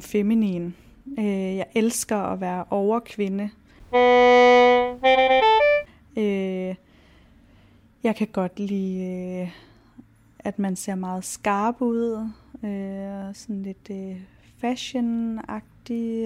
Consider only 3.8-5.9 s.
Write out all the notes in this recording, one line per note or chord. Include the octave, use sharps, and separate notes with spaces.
B3
C4
C4
C4
A4
D5